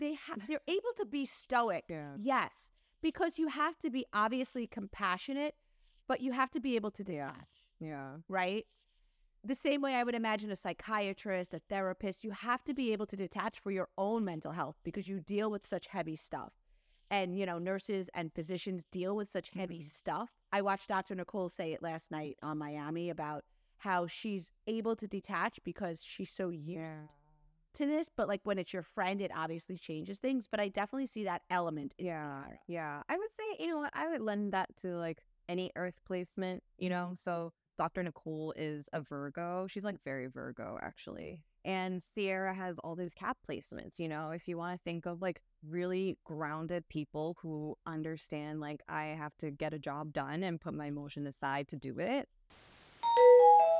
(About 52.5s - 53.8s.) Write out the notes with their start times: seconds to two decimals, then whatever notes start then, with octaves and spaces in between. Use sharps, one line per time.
53.03 A#5
53.17 B4
53.39 G#5
53.59 E5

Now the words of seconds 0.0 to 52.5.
They have, they're able to be stoic. Yeah. Yes. Because you have to be obviously compassionate, but you have to be able to detach. Yeah. right? The same way I would imagine a psychiatrist, a therapist, you have to be able to detach for your own mental health because you deal with such heavy stuff. And, you know, nurses and physicians deal with such heavy mm-hmm. stuff. I watched Dr. Nicole say it last night on Miami about how she's able to detach because she's so used to this. But like when it's your friend, it obviously changes things. But I definitely see that element in Yeah. Ciara. Yeah. I would say, you know what, I would lend that to like any earth placement, you know? So Dr. Nicole is a Virgo. She's like very Virgo, actually. And Ciara has all these cap placements, you know? If you want to think of like really grounded people who understand, like, I have to get a job done and put my emotion aside to do it,